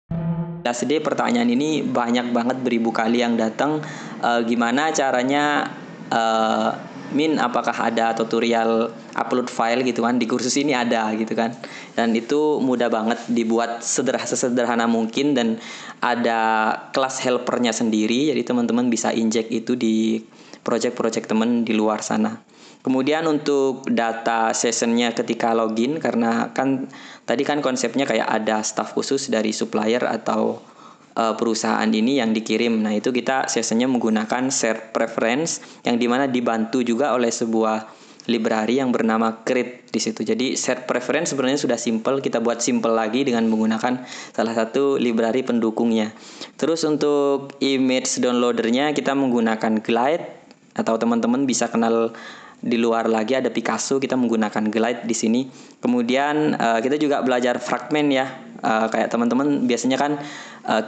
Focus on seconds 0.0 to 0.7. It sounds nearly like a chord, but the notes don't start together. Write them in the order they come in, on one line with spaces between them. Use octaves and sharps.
E3 G3 F3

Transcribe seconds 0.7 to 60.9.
Last Day pertanyaan ini banyak banget beribu kali yang datang. E, gimana caranya e, Min apakah ada tutorial upload file gitu kan di kursus ini ada gitu kan dan itu mudah banget dibuat sederhana sesederhana mungkin dan ada kelas helpernya sendiri jadi teman-teman bisa inject itu di project-project temen di luar sana. Kemudian untuk data sessionnya ketika login karena kan tadi kan konsepnya kayak ada staff khusus dari supplier atau uh, perusahaan ini yang dikirim. Nah itu kita sessionnya menggunakan share preference yang di mana dibantu juga oleh sebuah library yang bernama create di situ. Jadi share preference sebenarnya sudah simple, kita buat simple lagi dengan menggunakan salah satu library pendukungnya. Terus untuk image downloadernya kita menggunakan Glide atau teman-teman bisa kenal di luar lagi ada Picasso kita menggunakan glide di sini. Kemudian uh, kita juga belajar fragment ya. Uh, kayak teman-teman biasanya kan uh,